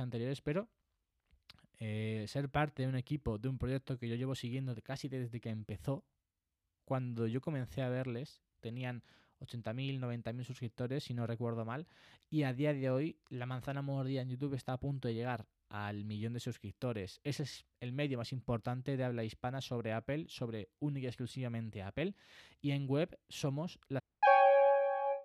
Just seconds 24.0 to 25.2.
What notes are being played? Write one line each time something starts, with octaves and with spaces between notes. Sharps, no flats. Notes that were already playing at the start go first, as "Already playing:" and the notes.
C#5 G5 G#5